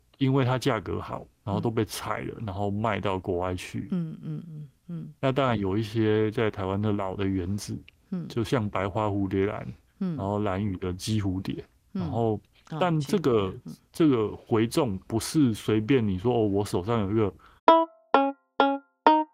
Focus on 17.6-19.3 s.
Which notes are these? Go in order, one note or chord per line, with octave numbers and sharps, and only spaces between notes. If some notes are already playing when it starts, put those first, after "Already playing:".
E4
C#4
C#4
D#4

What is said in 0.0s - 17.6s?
因为它价格好，然后都被采了，然后卖到国外去。嗯嗯嗯嗯。那当然有一些在台湾的老的园子，嗯，就像白花蝴蝶兰，嗯，然后蓝屿的鸡蝴蝶，然后但这个这个回种不是随便你说哦，我手上有一个。